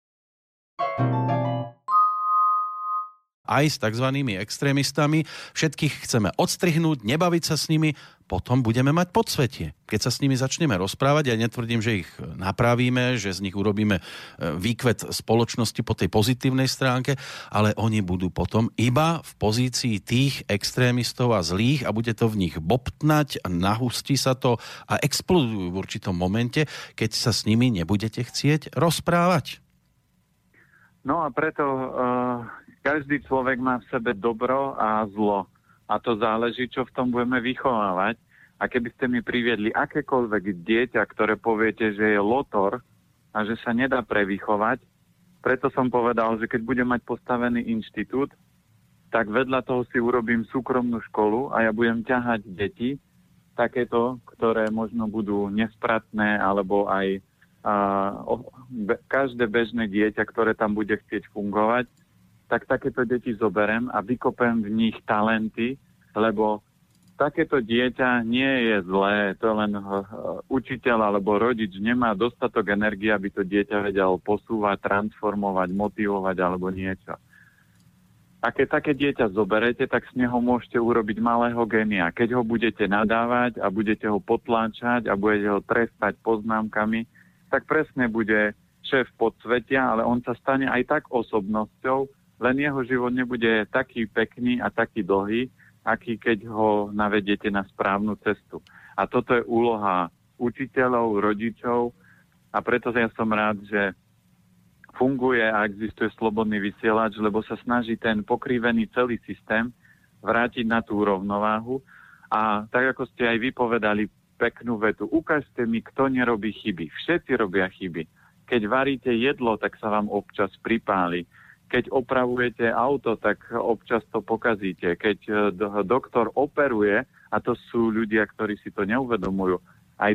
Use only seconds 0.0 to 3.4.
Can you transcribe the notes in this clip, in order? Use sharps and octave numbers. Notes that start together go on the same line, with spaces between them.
B4 C#5 E5 F5 C6 C#6
B2 G3 A#3 C4 E4
A5
E3 D5 F5 G#5
B5
C6 D#6